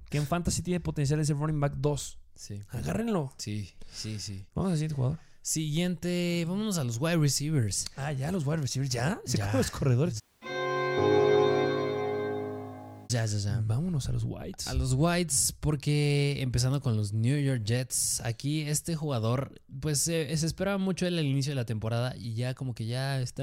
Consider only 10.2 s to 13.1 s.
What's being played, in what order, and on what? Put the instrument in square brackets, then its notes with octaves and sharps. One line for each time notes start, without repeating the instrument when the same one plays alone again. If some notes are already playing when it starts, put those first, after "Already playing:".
[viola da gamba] C#3 F#4 C5
[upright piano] G#1 G#4